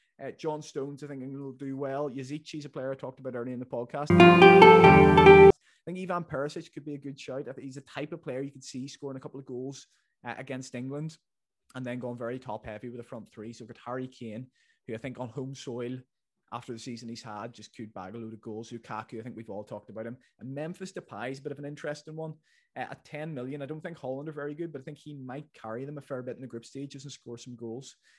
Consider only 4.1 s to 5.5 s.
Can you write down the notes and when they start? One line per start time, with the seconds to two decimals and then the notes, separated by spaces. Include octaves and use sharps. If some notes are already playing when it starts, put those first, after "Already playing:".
Already playing: G2 F3
4.20 F4
4.42 G4
4.62 A4
4.83 E2 D3 G3 G4
5.17 A4
5.26 G4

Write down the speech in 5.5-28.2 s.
I think Ivan Perisic could be a good shout. I think he's a type of player you could see scoring a couple of goals uh, against England and then going very top heavy with the front three. So we've got Harry Kane, who I think on home soil after the season he's had just could bag a load of goals. Lukaku, I think we've all talked about him. And Memphis Depay is a bit of an interesting one uh, at 10 million. I don't think Holland are very good, but I think he might carry them a fair bit in the group stages and score some goals.